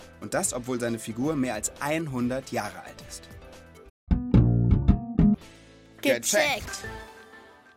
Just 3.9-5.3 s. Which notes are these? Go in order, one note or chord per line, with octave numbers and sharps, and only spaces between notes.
B3
A#1 F3
C#2 D4
A#3 B3
G#3 A#3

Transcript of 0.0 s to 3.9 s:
Und das, obwohl seine Figur mehr als 100 Jahre alt ist.